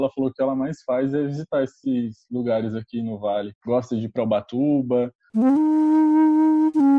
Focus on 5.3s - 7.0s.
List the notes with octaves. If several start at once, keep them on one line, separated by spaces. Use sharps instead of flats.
A3
C4
C#4
D#4
D#4
C#4